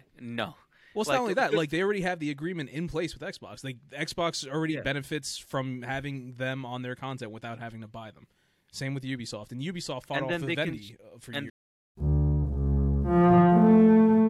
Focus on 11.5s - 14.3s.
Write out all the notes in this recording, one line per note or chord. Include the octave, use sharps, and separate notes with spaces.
D2
C#2
F3
A3